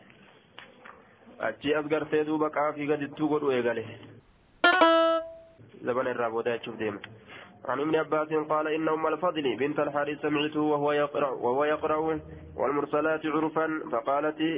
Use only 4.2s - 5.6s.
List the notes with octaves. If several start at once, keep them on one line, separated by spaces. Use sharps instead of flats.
F4
F#4
E4